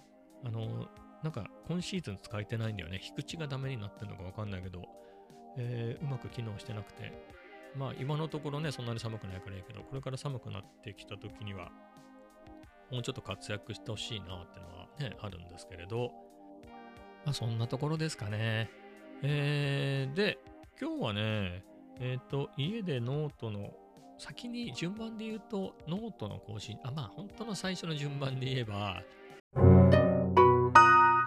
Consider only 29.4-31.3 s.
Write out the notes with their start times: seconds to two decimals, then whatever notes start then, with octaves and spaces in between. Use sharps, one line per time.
29.57 F#2 C3
29.92 D5 D#5
30.37 B2 F#4 B4 B5
30.75 F4 A#5 D#6 F#6